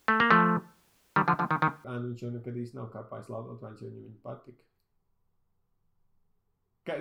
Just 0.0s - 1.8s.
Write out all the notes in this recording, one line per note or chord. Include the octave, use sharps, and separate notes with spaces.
A3
A#3
F3 A3
D#3 G3
D3 F3
D3 F3
D#3
D#3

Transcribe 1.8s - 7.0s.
Ah, nu, viņš jau nekad īsti nav kāpājis labi, vai viņš viņam viņa patika. Kā,